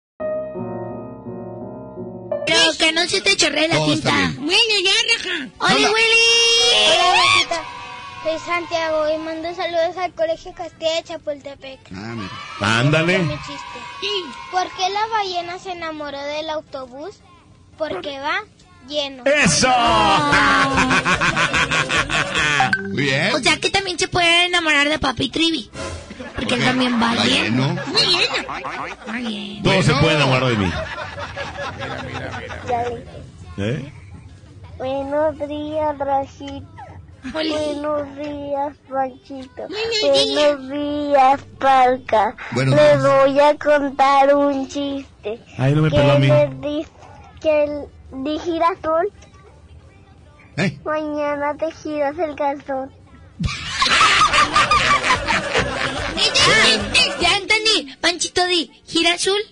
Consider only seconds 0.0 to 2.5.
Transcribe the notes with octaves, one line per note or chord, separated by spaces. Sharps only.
C2 D#5
A#2 F#3
C2
A#2 F#3
C2
A#2 F#3
D5